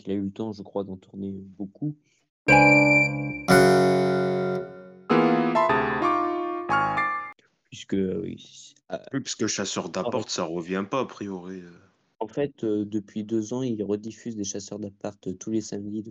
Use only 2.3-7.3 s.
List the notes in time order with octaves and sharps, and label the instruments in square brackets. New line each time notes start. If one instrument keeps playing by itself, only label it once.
[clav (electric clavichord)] C#2 B4 [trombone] D4 [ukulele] C5 G#5 [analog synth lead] D7
[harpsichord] F#2 C#3 F#5
[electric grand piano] E3 A#3 B3 F4 G#4 E6
E5 A5 B5 C6
D2 C3 G#4 A5 D#6 A6
D#4 F4 C#6 D6
G#1 G#5 C#6 F6
D6 A6 C7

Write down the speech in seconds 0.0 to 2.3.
il a eu le temps, je crois, d'en tourner beaucoup,